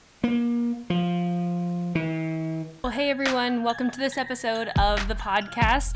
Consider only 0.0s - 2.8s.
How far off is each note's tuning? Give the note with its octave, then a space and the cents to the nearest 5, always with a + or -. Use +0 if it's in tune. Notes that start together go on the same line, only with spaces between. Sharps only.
A#3 +30
F3 +5
E3 -45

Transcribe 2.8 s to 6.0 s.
Well, hey everyone, welcome to this episode of the podcast.